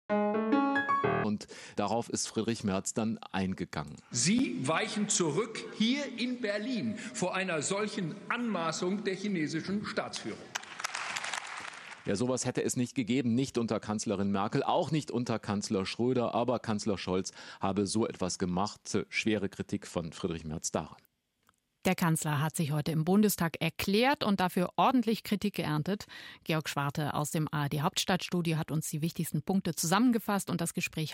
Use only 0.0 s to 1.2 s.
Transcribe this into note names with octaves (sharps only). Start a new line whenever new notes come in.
G#3
A3
C#4
G#6
C#6
D#1